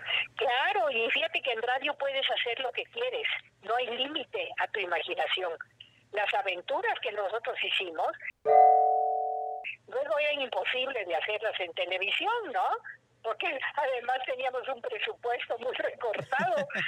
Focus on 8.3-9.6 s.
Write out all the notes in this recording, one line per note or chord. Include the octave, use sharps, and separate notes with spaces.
A4 D5 D#5 F5 F#5